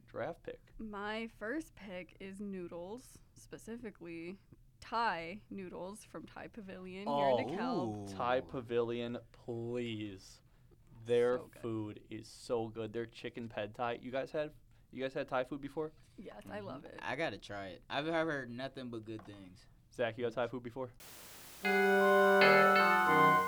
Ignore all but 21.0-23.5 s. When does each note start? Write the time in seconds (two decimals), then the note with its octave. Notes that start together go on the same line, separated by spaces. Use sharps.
21.65 G3 G#4 F#5
22.00 C6
22.41 D#2 G#4 A4 E6
22.76 F3 A4
23.06 F#2 D#3 C6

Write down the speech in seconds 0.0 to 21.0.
draft pick. My first pick is noodles, specifically Thai noodles from Thai Pavilion here in DeKalb. Thai Pavilion, please. Their So food is so good. Their chicken pad Thai. You guys had you guys had Thai food before? Yes, I love Mm-hmm. it. I gotta try it. I've I've heard nothing but good things. Zach, you had Thai food before?